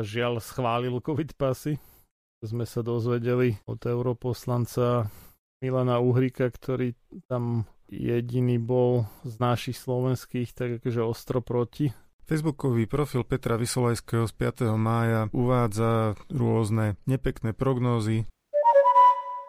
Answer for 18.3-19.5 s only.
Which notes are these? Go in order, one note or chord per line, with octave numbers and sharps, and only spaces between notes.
D5
A#5
C#5
B5
B5